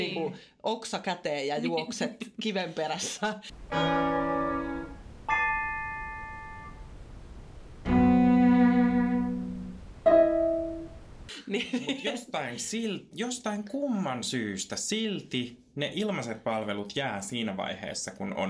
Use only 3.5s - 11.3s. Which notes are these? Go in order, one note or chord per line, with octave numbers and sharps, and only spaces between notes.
E3 C#4 A#4 B4 D5
A5 D6 A6 C7 D#7
F2 F#3 B3
E4 D#5 E5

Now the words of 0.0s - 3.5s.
niin kuin, oksa käteen ja juokset kiven perässä.